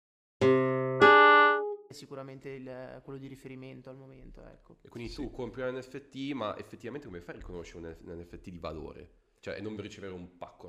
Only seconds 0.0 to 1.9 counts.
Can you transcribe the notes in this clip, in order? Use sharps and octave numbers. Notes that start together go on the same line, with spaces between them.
C3
D4 G#4